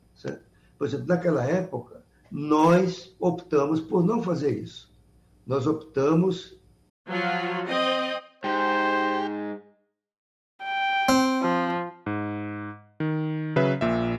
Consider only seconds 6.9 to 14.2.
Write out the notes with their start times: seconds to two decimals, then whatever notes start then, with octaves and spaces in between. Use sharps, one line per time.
7.09 F3 F#3 F4 F#4
7.67 C4 D#5
8.44 G#2 G4 C5
10.63 G5
11.09 C4
11.42 F3
12.06 G#2
13.00 D#3
13.56 C#3 F#3 B4 E5
13.81 A#1 A#2 E5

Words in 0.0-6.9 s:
Certo? Por exemplo, naquela época, nós optamos por não fazer isso. Nós optamos,